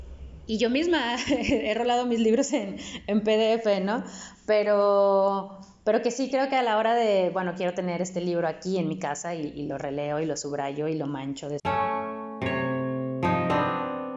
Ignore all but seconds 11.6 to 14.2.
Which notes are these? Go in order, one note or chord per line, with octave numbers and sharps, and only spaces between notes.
A3 C#4
C3 C#5
F3 D#4
B3 C4 D4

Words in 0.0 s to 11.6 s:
y yo misma he rolado mis libros en, PDF, ¿no? Pero, pero que sí creo que a la hora de, bueno, quiero tener este libro aquí en mi casa y, y lo releo y lo subrayo y lo mancho de